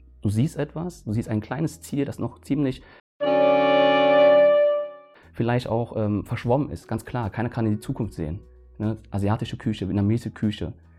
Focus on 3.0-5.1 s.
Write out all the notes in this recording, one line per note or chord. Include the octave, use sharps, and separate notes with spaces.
D3 F#3 C#4 D5